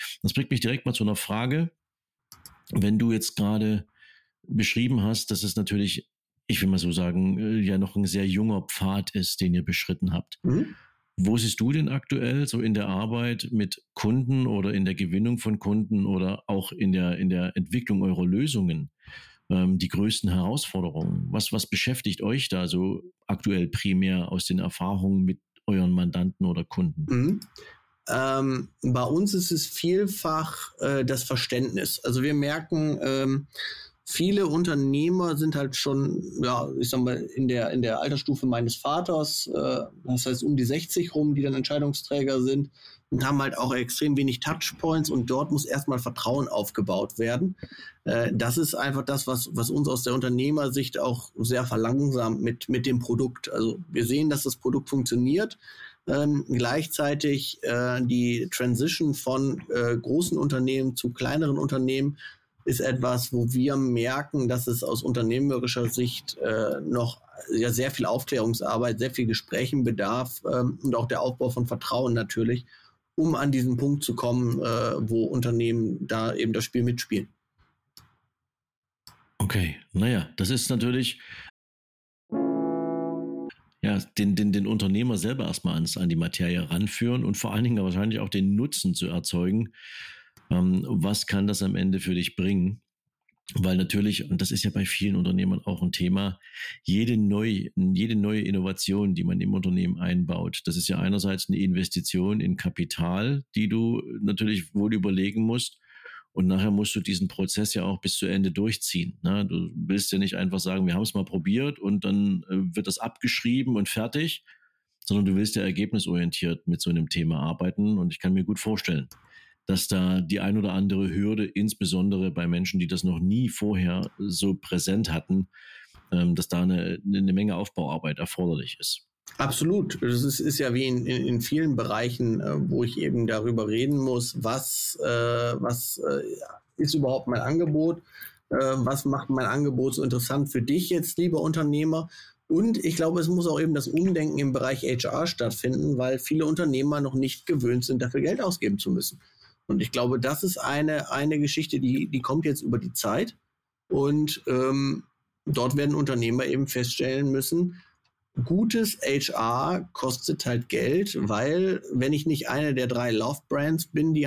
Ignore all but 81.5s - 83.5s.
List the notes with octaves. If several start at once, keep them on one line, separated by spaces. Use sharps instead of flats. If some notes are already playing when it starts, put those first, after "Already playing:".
E3 A3 C#4 F4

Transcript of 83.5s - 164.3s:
ja, den, den, den Unternehmer selber erstmal ans, an die Materie ranführen und vor allen Dingen wahrscheinlich auch den Nutzen zu erzeugen. Ähm, was kann das am Ende für dich bringen? Weil natürlich, und das ist ja bei vielen Unternehmern auch ein Thema, jede neue, jede neue Innovation, die man im Unternehmen einbaut, das ist ja einerseits eine Investition in Kapital, die du natürlich wohl überlegen musst. Und nachher musst du diesen Prozess ja auch bis zu Ende durchziehen. Ne? Du willst ja nicht einfach sagen, wir haben es mal probiert und dann äh, wird das abgeschrieben und fertig, sondern du willst ja ergebnisorientiert mit so einem Thema arbeiten. Und ich kann mir gut vorstellen, dass da die ein oder andere Hürde, insbesondere bei Menschen, die das noch nie vorher so präsent hatten, ähm, dass da eine, eine Menge Aufbauarbeit erforderlich ist. Absolut. Das ist, ist ja wie in, in, vielen Bereichen, äh, wo ich eben darüber reden muss, was, äh, was äh, ist überhaupt mein Angebot, was macht mein Angebot so interessant für dich jetzt, lieber Unternehmer. Und ich glaube, es muss auch eben das Umdenken im Bereich HR stattfinden, weil viele Unternehmer noch nicht gewöhnt sind, dafür Geld ausgeben zu müssen. Und ich glaube, das ist eine, eine Geschichte, die, die kommt jetzt über die Zeit. Und ähm, dort werden Unternehmer eben feststellen müssen, gutes HR kostet halt Geld, weil wenn ich nicht eine der drei Love-Brands bin, die